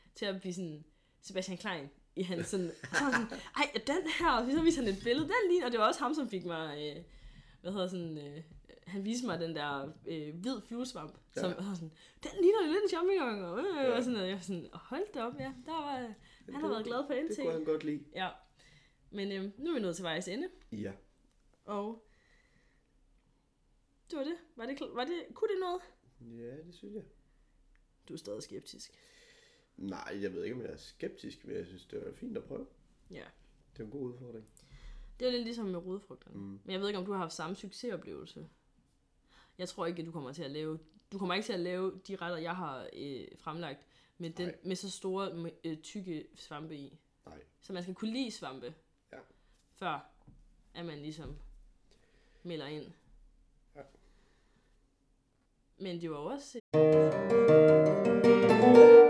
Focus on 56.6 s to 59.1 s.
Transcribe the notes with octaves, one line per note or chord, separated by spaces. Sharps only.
D#3
F#2
G3
A#3
D#3
F#2
G3
A#3
G3 A#3 A#4
A#2
A3 A4
B3
A#3 A#4
D4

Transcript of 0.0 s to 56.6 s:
til at blive sådan Sebastian Klein i hans sådan, sådan, ej, den her, og så viste han et billede, den lige, og det var også ham, som fik mig, øh, hvad hedder sådan, øh, han viste mig den der øh, hvid fluesvamp, Ja. som var sådan, den ligner lidt en champignon, og, øh, Ja. og sådan noget. Jeg var sådan, hold da op, ja, der var, han har været glad for Det NT. kunne han godt lide. Ja, men øh, nu er vi nået til vejs ende, Ja. og det var det. Var det, var det kunne det noget? Ja, det synes jeg. Du er stadig skeptisk. Nej, jeg ved ikke, om jeg er skeptisk, men jeg synes, det var fint at prøve. Ja. Det er en god udfordring. Det er lidt ligesom med rodefrugterne. Mm. Men jeg ved ikke, om du har haft samme succesoplevelse. Jeg tror ikke, at du kommer til at lave... Du kommer ikke til at lave de retter, jeg har øh, fremlagt, med, den, Nej. med så store, øh, tykke svampe i. Nej. Så man skal kunne lide svampe. Før at man ligesom melder ind. Ja. Men det var jo også...